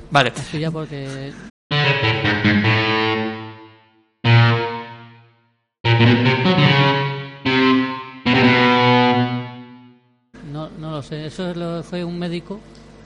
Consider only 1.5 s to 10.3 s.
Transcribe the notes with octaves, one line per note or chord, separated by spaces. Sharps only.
D3
C#3
A2
G#2
G#2
A2
A#2
A#2
A#2
B2
C3
F#3
D3
C#3
C3
B2
C3
B2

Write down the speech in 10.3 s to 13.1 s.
no, no lo sé. Eso lo- fue un médico.